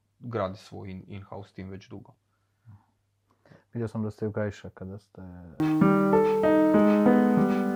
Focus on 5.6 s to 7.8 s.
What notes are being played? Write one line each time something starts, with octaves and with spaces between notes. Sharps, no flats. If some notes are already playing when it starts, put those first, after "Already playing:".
Already playing: D#3
G3
A4
D#4
G#3
B3
G3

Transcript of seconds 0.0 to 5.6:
grade svoj in-house tim već dugo. Vidio sam da ste u Gajša kada ste uh,